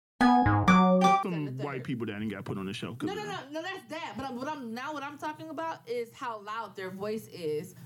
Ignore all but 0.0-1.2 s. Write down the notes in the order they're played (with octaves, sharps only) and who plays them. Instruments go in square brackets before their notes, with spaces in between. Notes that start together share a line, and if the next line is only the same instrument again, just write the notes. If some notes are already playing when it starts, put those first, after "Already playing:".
[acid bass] B3 [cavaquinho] G#5
[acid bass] G#2
[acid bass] F#3 [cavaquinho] D6
[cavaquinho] G4 D6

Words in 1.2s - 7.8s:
that, and some white people that didn't got put on the show. no no no no that's that but I'm, what I'm now what I'm talking about is how loud their voice is